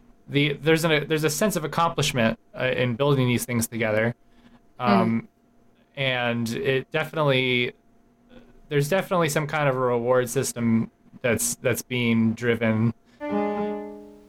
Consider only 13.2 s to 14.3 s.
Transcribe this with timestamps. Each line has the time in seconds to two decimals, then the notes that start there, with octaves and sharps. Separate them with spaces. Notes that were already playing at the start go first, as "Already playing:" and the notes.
Already playing: D4
13.31 G#3